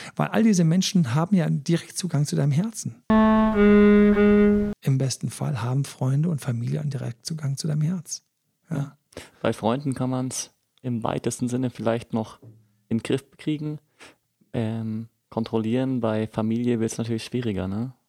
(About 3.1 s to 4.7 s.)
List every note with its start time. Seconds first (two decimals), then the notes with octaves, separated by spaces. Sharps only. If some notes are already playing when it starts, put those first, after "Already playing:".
Already playing: A3
3.56 G#3
4.14 G#3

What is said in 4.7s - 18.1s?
Im besten Fall haben Freunde und Familie einen Direktzugang zu deinem Herz. Ja. Bei Freunden kann man es im weitesten Sinne vielleicht noch in den Griff kriegen. Ähm, kontrollieren. Bei Familie wird es natürlich schwieriger, ne?